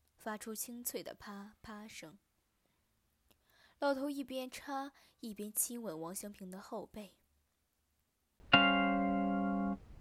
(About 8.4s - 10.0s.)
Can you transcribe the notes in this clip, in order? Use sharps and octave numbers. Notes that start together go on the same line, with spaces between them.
G3 C#4 C5 F5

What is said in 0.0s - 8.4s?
发出清脆的啪啪声。老头一边插一边亲吻王香平的后背。